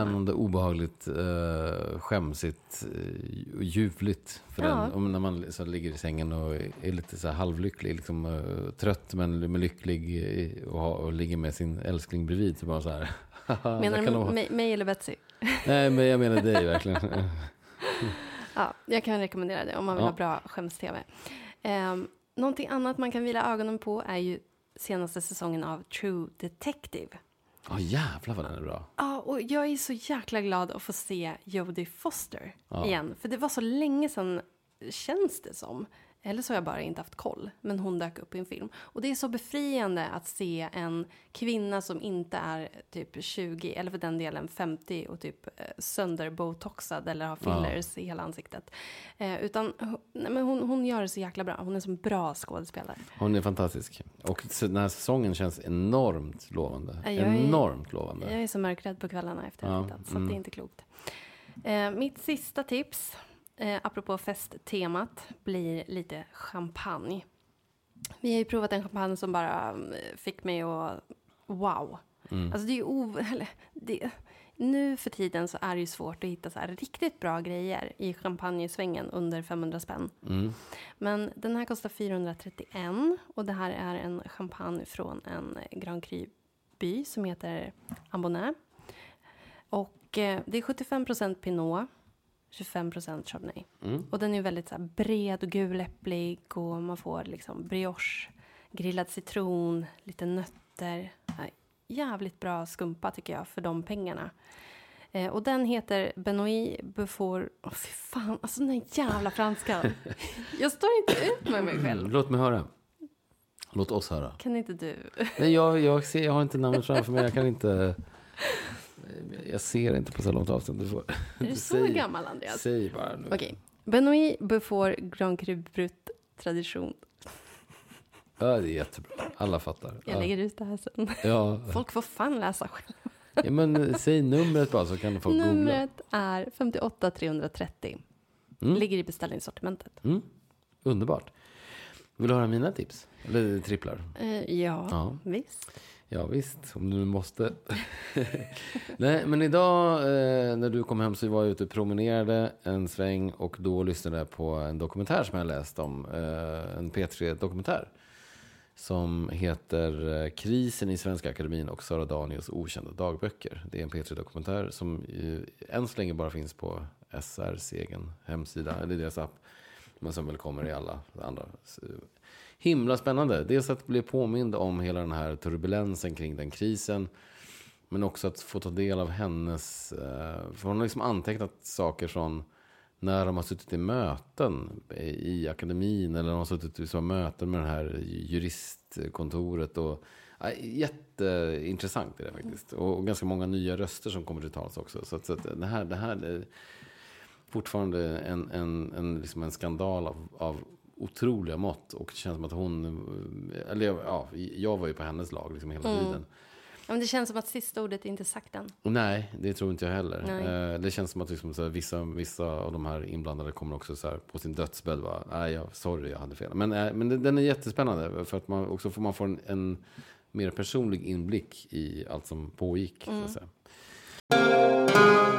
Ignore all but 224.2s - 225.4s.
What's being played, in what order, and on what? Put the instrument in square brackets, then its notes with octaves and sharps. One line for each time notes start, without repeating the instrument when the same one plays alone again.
[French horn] C3 [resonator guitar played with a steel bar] A#3
[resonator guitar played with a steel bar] G3
[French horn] C3 [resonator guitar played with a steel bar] G#3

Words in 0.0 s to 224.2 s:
Spännande, obehagligt, eh, skämsigt eh, och ljuvligt. För Ja. den, om när man så ligger i sängen och är lite så halvlycklig, liksom, eh, trött men, lycklig eh, och, och ligger med sin älskling bredvid. Så bara så här. Menar du ha- mig, mig eller Betsy? Nej, men jag menar dig verkligen. Ja, jag kan rekommendera det om man vill Ja. ha bra skäms-tv. Um, någonting annat man kan vila ögonen på är ju senaste säsongen av True Detective. Ja, jävlar vad den är bra. Ja, och jag är så jäkla glad att få se Jodie Foster Ja. igen. För det var så länge sedan, känns det som. Eller så har jag bara inte haft koll. Men hon dök upp i en film. Och det är så befriande att se en kvinna som inte är typ 20, eller för den delen 50 och typ eh, sönderbotoxad eller har fillers i hela ansiktet. Eh, utan nej, men hon, hon gör det så jäkla bra. Hon är en bra skådespelare. Hon är fantastisk. Och den här säsongen känns enormt lovande. Ja, jag är- Enormt lovande. Jag är så mörkrädd på kvällarna efter att Ja, ha tittat, så mm. det är inte klokt. Eh, mitt sista tips, eh, apropå festtemat, blir lite champagne. Vi har ju provat en champagne som bara eh, fick mig att wow. Mm. Alltså det är ju o... Eller, det, nu för tiden så är det ju svårt att hitta så här riktigt bra grejer i champagnesvängen under 500 spänn. Mm. Men den här kostar 431 och det här är en champagne från en Grand Cru-by som heter Ambonnet. Och eh, det är 75% Pinot, 25% Chardonnay. Mm. Och den är väldigt så här, bred och guläpplig och man får liksom brioche, grillad citron, lite nötter. Jävligt bra skumpa tycker jag för de pengarna. Eh, och den heter Benoit Beaufort... Åh fy fan, alltså den där jävla franskan. jag står inte ut med mig själv. Mm. Låt mig höra. Låt oss höra. Kan inte du? Nej, jag, jag, ser, jag har inte namnet framför mig. Jag kan inte... Jag ser inte på så långt avstånd. Du får, Är du så gammal Andreas? Säg bara nu. Okej. Benoit Beaufort Grand Cru Brut Tradition. Ja, det är jättebra. Alla fattar. Jag Ja. lägger ut det här sen. Ja. Folk får fan läsa själv. ja, men säg numret bara så kan folk googla. Numret är 58 330. Mm. Ligger i beställningssortimentet. Mm. Underbart. Vill du höra mina tips? Eller tripplar? Eh, ja, Ja. visst. Ja visst, om du nu måste. Nej, men idag eh, när du kom hem så var jag ute och promenerade en sväng och då lyssnade jag på en dokumentär som jag läst om. Eh, en P3-dokumentär. Som heter eh, Krisen i Svenska Akademin och Sara Daniels okända dagböcker. Det är en P3-dokumentär som ju, än så länge bara finns på SRs egen hemsida, eller deras app. Men som väl kommer i alla andra. Himla spännande. Dels att bli påmind om hela den här turbulensen kring den krisen. Men också att få ta del av hennes... Eh, för hon har liksom antecknat saker från när de har suttit i möten i akademin. Eller de har suttit i möten med det här juristkontoret. Och, ja, jätteintressant är det faktiskt. Och, och ganska många nya röster som kommer till tals också. Så, att, så att det här, det här fortfarande en, en, en, liksom en skandal av, av otroliga mått. Och det känns som att hon, eller ja, jag var ju på hennes lag liksom hela tiden. men det känns som att sista ordet är inte sagt än. Nej, det tror inte jag heller. Nej. Eh, det känns som att liksom, så här, vissa, vissa av de här inblandade kommer också så här, på sin dödsbädd bara, nej, jag, sorry, jag hade fel. Men, eh, men den- är jättespännande, för att man också får man få en, en mer personlig inblick i allt som pågick. Så att säga.